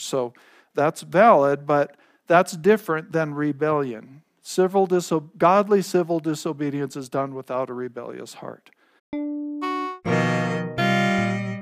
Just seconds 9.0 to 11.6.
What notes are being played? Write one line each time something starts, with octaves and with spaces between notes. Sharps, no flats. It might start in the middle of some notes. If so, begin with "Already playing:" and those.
D4
F#4
B2 D#3 F3 A#3 D#5
C3 G3 F4 D#5
A#2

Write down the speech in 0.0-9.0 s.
So, that's valid, but that's different than rebellion. Civil diso- godly civil disobedience is done without a rebellious heart.